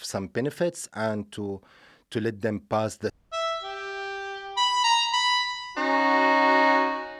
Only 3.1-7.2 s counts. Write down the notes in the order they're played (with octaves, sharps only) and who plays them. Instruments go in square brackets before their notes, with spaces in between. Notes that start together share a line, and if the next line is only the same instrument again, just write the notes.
[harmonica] E5
G4
B5
A#5
B5
[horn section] C#4 D#4 F#4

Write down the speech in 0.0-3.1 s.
some benefits and to to let them pass the